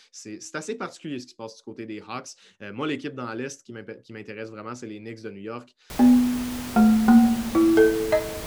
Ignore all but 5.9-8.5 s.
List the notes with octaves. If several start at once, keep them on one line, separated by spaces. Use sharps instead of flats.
B3
A3
A#3
E4
A4
D#5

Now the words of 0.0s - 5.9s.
C'est assez particulier ce qui se passe du côté des Hawks. Euh, moi, l'équipe dans l'Est qui m'intéresse vraiment, c'est les Knicks de New York